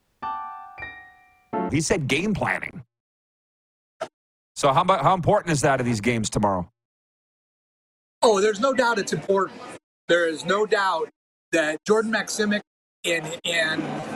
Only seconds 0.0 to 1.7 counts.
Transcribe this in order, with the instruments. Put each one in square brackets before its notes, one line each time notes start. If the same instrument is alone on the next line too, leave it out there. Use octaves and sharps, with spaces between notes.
[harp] F#5 G5 D6 [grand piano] A5
[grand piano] A#6 D7
[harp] F#3 C#4 [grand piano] A3 F4 A4